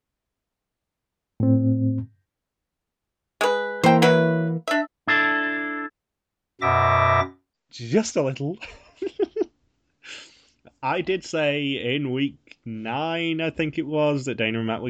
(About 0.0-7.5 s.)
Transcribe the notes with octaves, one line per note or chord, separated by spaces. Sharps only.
A2 C4
G#3 B4
E3 A#3 C5 G5
F#3 E4 B4
D4 E5
D4 E4 A4
F#2 B2 E5 D6 A#6